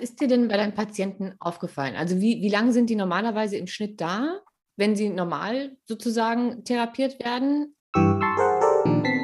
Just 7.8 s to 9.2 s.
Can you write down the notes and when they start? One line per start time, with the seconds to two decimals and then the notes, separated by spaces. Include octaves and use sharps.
7.94 G2 E3 G4 C#6 E6
8.21 A5 C6 C#6 E6
8.37 G#4 A#4 C5 F#5
8.61 G4 A4 A#4 C5 D5
8.85 A#2 D#3 F3 D4
9.04 B3 C4 A5 B6 C7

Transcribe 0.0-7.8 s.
ist dir denn bei deinen Patienten aufgefallen? Also wie, wie lange sind die normalerweise im Schnitt da, wenn sie normal sozusagen therapiert werden?